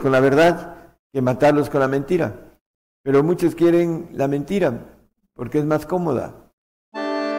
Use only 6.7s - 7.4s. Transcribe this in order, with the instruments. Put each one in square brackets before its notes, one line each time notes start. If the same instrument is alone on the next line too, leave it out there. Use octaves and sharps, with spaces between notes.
[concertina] A3 D4 G4 A5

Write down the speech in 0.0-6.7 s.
con la verdad que matarlos con la mentira. Pero muchos quieren la mentira porque es más cómoda.